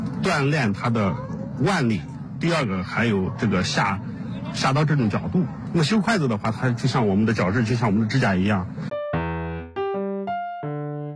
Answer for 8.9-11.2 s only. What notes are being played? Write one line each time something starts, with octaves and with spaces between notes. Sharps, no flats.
D5
E2
G4
G3
F5
D3